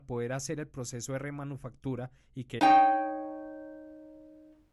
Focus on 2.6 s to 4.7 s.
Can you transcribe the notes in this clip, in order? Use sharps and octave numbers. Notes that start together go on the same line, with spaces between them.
D#4 C#5 G5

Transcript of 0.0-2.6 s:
poder hacer el proceso de remanufactura y que